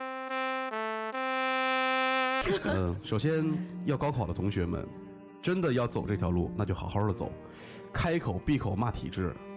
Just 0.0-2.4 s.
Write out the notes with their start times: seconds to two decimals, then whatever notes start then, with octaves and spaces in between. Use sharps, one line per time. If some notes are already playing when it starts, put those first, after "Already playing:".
Already playing: C4
0.30 C4
0.71 A3
1.13 C4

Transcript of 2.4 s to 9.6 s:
嗯，首先要高考的同学们，真的要走这条路，那就好好的走，开口闭口骂体制。